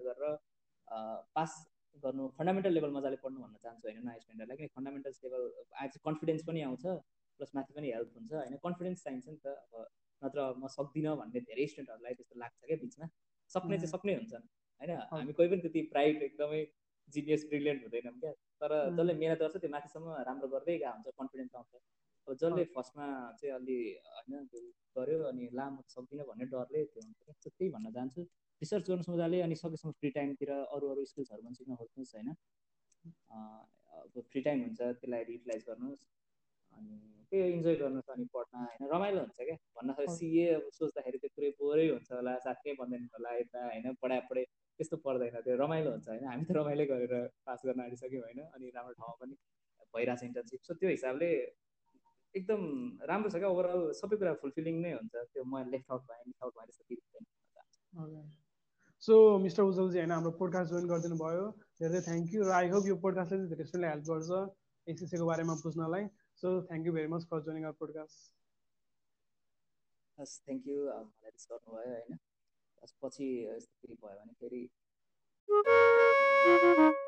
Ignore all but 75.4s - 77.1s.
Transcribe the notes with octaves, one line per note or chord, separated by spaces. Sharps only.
G#4
A#4 C#5
C#5
F4
F4
D#4